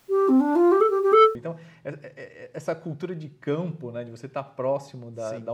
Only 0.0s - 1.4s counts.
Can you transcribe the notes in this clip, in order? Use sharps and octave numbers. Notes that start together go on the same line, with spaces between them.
G4
C4
D4
F4
G4
A4
G4
G4
A4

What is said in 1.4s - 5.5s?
Então, é, é, é, essa cultura de campo, né, de você estar próximo da, da